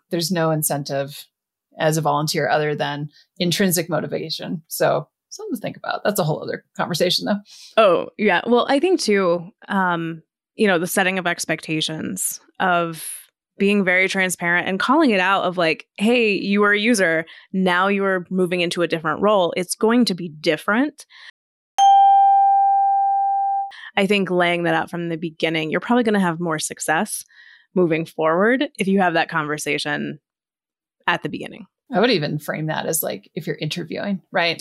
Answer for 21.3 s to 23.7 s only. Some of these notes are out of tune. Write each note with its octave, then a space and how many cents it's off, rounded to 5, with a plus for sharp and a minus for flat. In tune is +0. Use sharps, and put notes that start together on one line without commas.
G5 +15